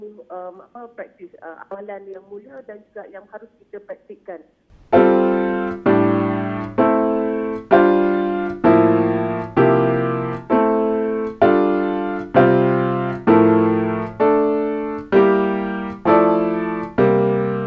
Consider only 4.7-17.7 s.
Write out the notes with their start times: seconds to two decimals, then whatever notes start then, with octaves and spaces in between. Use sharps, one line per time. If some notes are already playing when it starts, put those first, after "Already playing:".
4.92 G3 C4 F4 A4
5.86 A2 G3 D4
6.78 A3 C4 E4 A4
7.71 G3 D4 F4 C5
8.64 A2 F3 A#3 E4
9.57 C3 F3 A#3 E4 G4
10.50 A3 C4 E4 A4
11.42 G3 D4 F4 A4
12.34 C3 G3 C4 F4
13.27 A2 F3 A3 E4 A#4
14.20 A3 D4 A4
15.12 G3 A#3 E4 G4 A#4
16.05 F3 A3 E4 A4 D5
16.98 C3 G3 A#3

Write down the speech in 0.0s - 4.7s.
um, apa praktis uh, amalan yang mulia dan juga yang harus kita praktikkan.